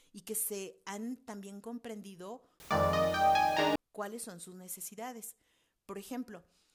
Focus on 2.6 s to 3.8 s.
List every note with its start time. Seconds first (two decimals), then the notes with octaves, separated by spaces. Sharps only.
2.71 F2 D#3 G#3 D5
2.93 D#5
3.14 G5
3.35 G#5
3.57 D#3 G#3 D4 A#5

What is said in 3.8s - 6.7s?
cuáles son sus necesidades. Por ejemplo,